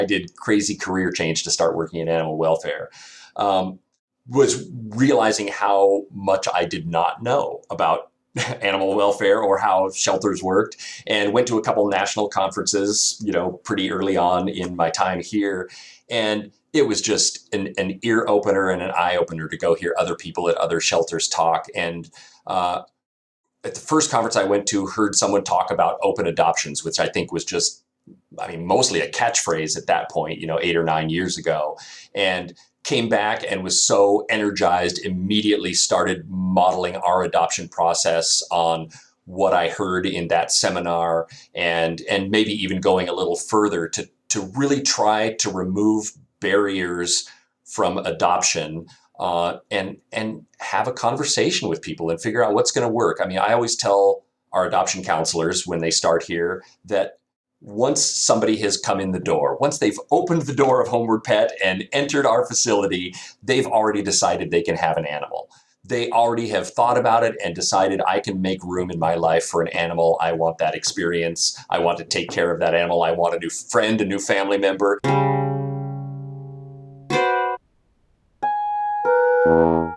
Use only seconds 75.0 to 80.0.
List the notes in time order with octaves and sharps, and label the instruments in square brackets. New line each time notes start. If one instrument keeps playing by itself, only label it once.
[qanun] C#3 G3
F#4 B4 C5 D5
[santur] G#5
[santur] A#4 [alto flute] B4
[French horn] E2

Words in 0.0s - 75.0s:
did crazy career change to start working in animal welfare, um, was realizing how much I did not know about animal welfare or how shelters worked, and went to a couple national conferences, you know, pretty early on in my time here, and it was just an, an ear opener and an eye opener to go hear other people at other shelters talk and. Uh, at the first conference I went to, heard someone talk about open adoptions, which I think was just, I mean, mostly a catchphrase at that point, you know, eight or nine years ago. And came back and was so energized, immediately started modeling our adoption process on what I heard in that seminar and and maybe even going a little further to to really try to remove barriers from adoption uh, and and have a conversation with people and figure out what's going to work. I mean, I always tell our adoption counselors when they start here that once somebody has come in the door, once they've opened the door of Homeward Pet and entered our facility, they've already decided they can have an animal they already have thought about it and decided I can make room in my life for an animal. I want that experience. I want to take care of that animal. I want a new friend, a new family member.